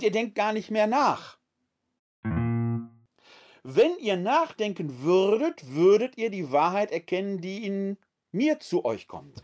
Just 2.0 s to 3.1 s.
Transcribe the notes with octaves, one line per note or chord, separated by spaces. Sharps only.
A2
E2
A#2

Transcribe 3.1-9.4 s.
Wenn ihr nachdenken würdet, würdet ihr die Wahrheit erkennen, die in mir zu euch kommt.